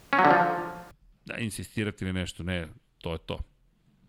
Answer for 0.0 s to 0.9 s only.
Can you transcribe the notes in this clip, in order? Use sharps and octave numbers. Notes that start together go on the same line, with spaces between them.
C#4
F#3
D3
F3